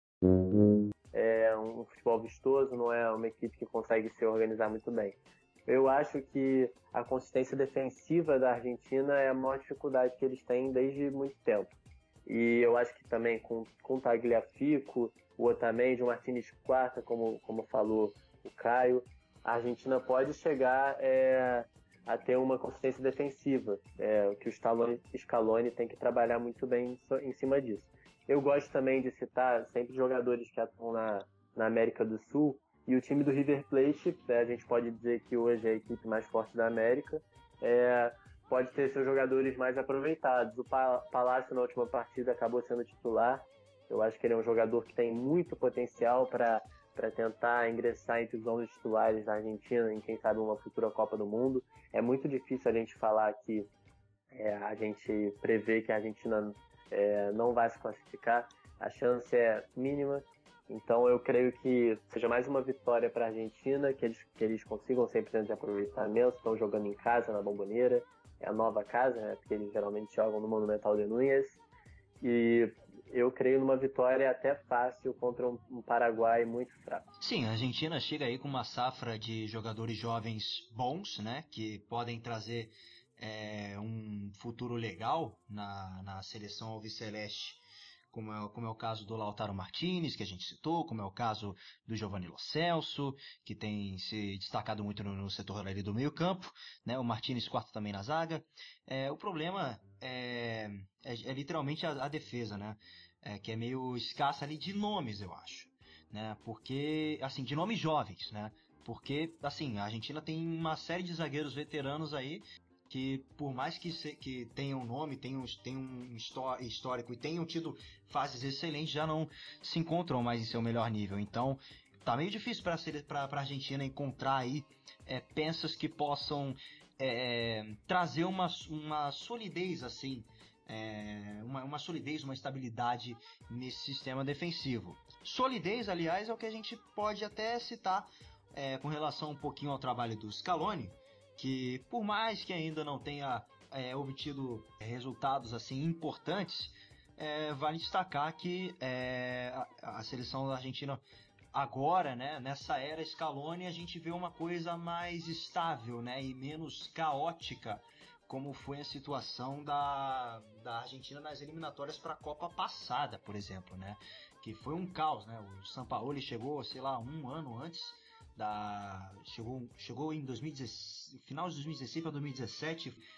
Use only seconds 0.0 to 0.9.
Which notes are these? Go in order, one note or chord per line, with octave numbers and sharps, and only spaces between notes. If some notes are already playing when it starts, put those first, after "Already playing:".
F#2
G#2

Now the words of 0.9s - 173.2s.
é, um futebol vistoso, não é uma equipe que consegue se organizar muito bem. Eu acho que a consistência defensiva da Argentina é a maior dificuldade que eles têm desde muito tempo. E eu acho que também com, com Tagliafico, o Otamendi, o Martins Quarta, como, como falou o Caio, a Argentina pode chegar é, a ter uma consistência defensiva, é, que o Scaloni, Scaloni tem que trabalhar muito bem em cima disso. Eu gosto também de citar sempre jogadores que atuam na, na América do Sul, e o time do River Plate, é, a gente pode dizer que hoje é a equipe mais forte da América, é, pode ter seus jogadores mais aproveitados. O Palácio na última partida acabou sendo titular. Eu acho que ele é um jogador que tem muito potencial para para tentar ingressar entre os 11 titulares da Argentina em quem sabe uma futura Copa do Mundo. É muito difícil a gente falar que é, a gente prevê que a Argentina é, não vai se classificar. A chance é mínima. Então eu creio que seja mais uma vitória para a Argentina, que eles, que eles consigam 100% de aproveitamento. Estão jogando em casa, na Bomboneira é a nova casa, né? Porque eles geralmente jogam no Monumental de Núñez. E eu creio numa vitória até fácil contra um, um, Paraguai muito fraco. Sim, a Argentina chega aí com uma safra de jogadores jovens bons, né? Que podem trazer é, um futuro legal na, na seleção alviceleste como é, como é o caso do Lautaro Martinez, que a gente citou, como é o caso do Giovanni Lo Celso, que tem se destacado muito no, no setor ali do meio campo, né? o Martinez quarto também na zaga. É, o problema é, é, é literalmente a, a, defesa, né? É, que é meio escassa ali de nomes, eu acho. Né? Porque, assim, de nomes jovens, né? Porque, assim, a Argentina tem uma série de zagueiros veteranos aí que por mais que, se, que tenham nome, tenham, tenham um histórico e tenham tido fases excelentes, já não se encontram mais em seu melhor nível. Então, tá meio difícil para a Argentina encontrar aí é, peças que possam é, trazer uma, uma solidez assim, é, uma, uma solidez, uma estabilidade nesse sistema defensivo. Solidez, aliás, é o que a gente pode até citar é, com relação um pouquinho ao trabalho do Scaloni, que por mais que ainda não tenha é, obtido resultados assim importantes, é, vale destacar que é, a, a, seleção da Argentina agora, né, nessa era Scaloni, a gente vê uma coisa mais estável, né, e menos caótica, como foi a situação da, da Argentina nas eliminatórias para a Copa passada, por exemplo, né, que foi um caos, né, o Sampaoli chegou, sei lá, um ano antes da chegou chegou em 2016, final de 2016 para 2017,